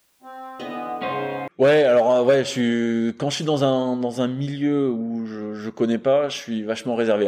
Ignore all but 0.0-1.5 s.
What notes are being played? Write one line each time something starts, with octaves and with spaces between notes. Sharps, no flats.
C4
D3 E3 B3 D#5
G#2 C#3 C#4 D#4 C5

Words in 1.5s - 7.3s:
Ouais, alors euh, ouais, je suis quand je suis dans un dans un milieu où je je connais pas, je suis vachement réservé.